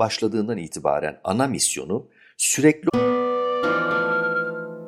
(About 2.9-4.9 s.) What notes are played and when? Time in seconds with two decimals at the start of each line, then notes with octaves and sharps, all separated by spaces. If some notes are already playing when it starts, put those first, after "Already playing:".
2.93 B3 D5
3.63 E3 F3 D#4 F6
3.91 A3